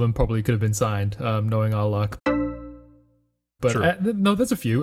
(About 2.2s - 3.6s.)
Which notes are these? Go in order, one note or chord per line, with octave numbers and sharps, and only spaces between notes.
A#1 D4 C5 E6 B6